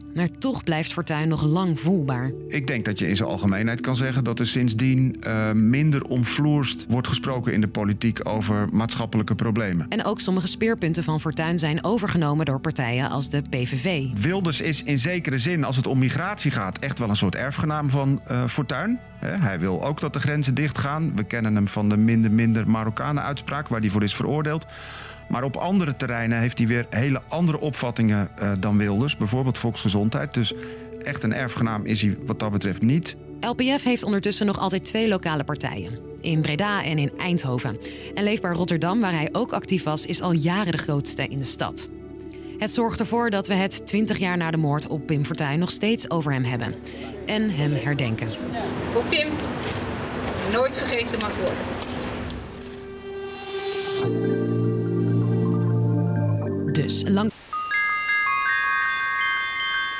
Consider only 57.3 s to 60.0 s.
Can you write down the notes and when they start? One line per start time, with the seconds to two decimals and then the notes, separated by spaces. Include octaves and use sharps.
57.53 D#6
57.71 G#6 C7
57.89 D#6
58.09 G#6 C7
58.26 C#6
58.46 G6 A#6
58.64 C#6
58.82 G6 A#6
59.00 G6
59.19 C7 G7
59.37 G6
59.56 C7 G7
59.74 G6